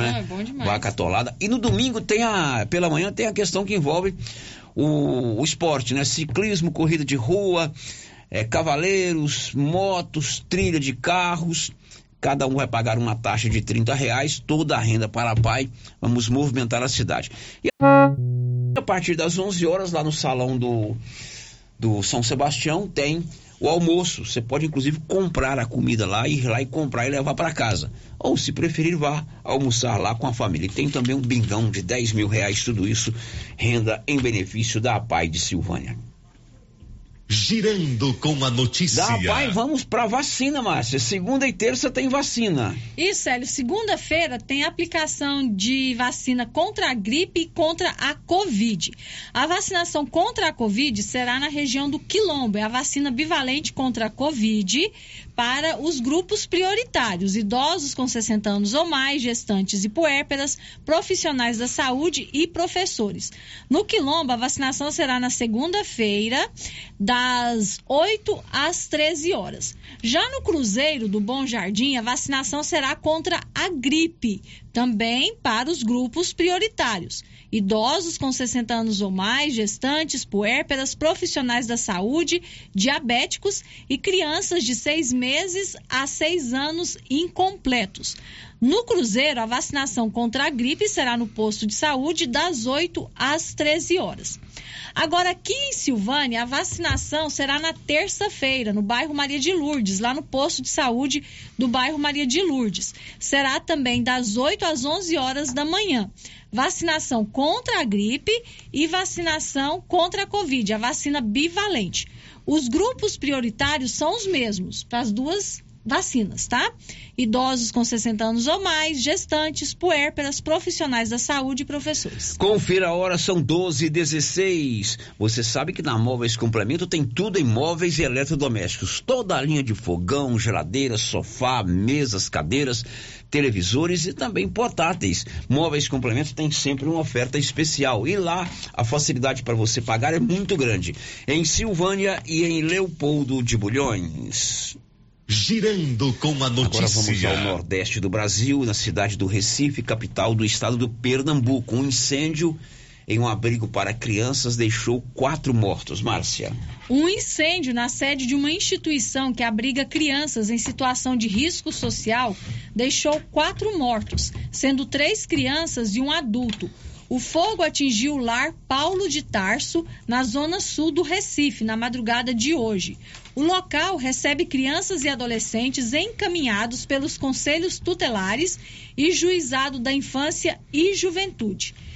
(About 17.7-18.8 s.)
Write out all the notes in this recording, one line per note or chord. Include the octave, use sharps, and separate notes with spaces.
C#3 C#4
B2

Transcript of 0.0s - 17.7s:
né? É bom demais. Vaca atolada. E no domingo tem a. Pela manhã tem a questão que envolve o, o esporte, né? Ciclismo, corrida de rua, é, cavaleiros, motos, trilha de carros. Cada um vai pagar uma taxa de 30 reais, toda a renda para a pai. Vamos movimentar a cidade. E